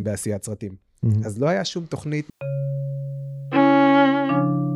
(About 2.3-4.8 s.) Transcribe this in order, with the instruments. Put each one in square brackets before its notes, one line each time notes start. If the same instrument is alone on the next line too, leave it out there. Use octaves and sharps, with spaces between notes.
[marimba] C#3
[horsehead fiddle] C#4 [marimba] E4
[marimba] C#3 F3 D4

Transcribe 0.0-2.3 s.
בעשיית סרטים, מהמם. אז לא היה שום תוכנית